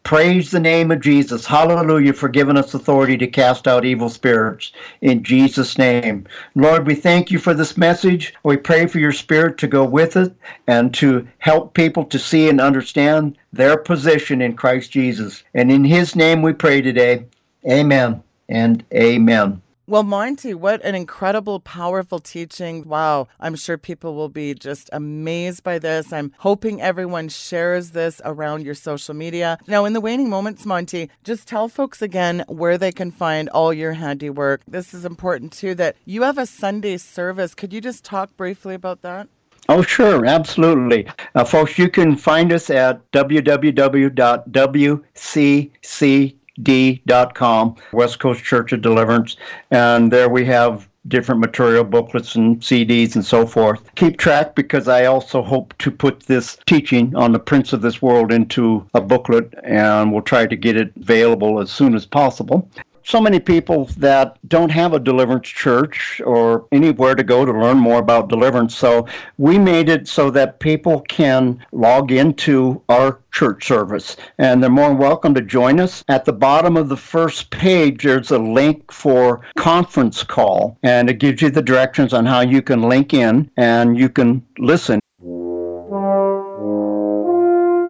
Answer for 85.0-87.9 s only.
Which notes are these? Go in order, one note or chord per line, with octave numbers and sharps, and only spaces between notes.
F2
G3
G#2
F4